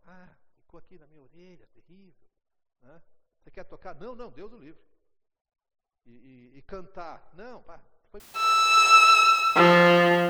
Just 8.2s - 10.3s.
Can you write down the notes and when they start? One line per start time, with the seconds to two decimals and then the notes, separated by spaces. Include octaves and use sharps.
8.38 E6
9.56 F3